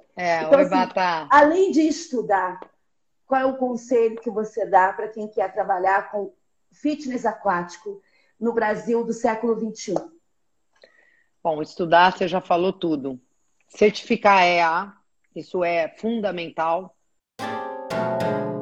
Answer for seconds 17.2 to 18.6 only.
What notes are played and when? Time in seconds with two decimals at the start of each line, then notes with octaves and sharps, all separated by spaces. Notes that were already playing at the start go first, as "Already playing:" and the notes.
17.39 C4 C#4 G4 G#4 D5 A5
17.90 B2 F3 F#3 A3 C4 C#4
18.20 B2 D3 F3 G#3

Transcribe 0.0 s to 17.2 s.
É, então, Oi, assim, Bata. Além de estudar, qual é o conselho que você dá para quem quer trabalhar com fitness aquático no Brasil do século XXI? Bom, estudar, você já falou tudo. Certificar EA, isso é fundamental.